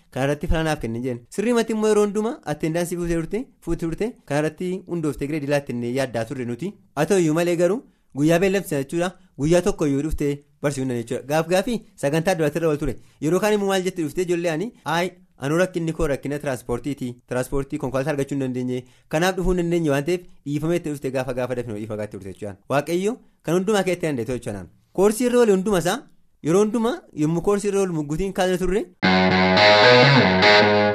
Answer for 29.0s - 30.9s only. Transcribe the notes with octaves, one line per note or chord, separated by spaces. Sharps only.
F#2
F#2
G#2
B2
C#3
F#2
G#2
G#2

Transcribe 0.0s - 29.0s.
kanarratti filanaaf kennee jeen sirriimatti immoo yeroo hundumaa fuutee turte fuutee turte kanarratti hundooftee giree dilaatti yaaddaa turre nuti. Haa ta'uyyuu malee garuu guyyaa beellamsisan jechuudha. Guyyaa tokkoyyuu dhuftee barsiisuun jechuudha. Gaaf gaafii sagantaa duraatti wal ture. Yeroo kaan immoo maal jette dhuftee ijoollee ani anuu rakkinni koo rakkina tiraanspoortiiti tiraanspoortii konkolaataa argachuu hin dandeenye. Kanaaf dhufuu hin dandeenye waan ta'eef dhiifamee itti dhuftee gaafa gaafa dafnoo dhiifagaatti turte jechuudha waaqayyo kan hundumaa keessatti dandeetoo jechuudha koorsii irra walii hundumasaa yeroo hundumaa yommuu koorsii irra oolu mugguutiin kaasne turre